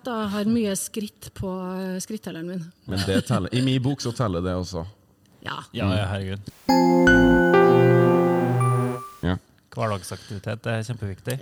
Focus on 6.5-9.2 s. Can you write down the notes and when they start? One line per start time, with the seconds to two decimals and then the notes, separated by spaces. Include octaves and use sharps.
6.69 F3 C4 G#5 A5
7.07 A1 F#6
7.54 B2 G4
8.60 D6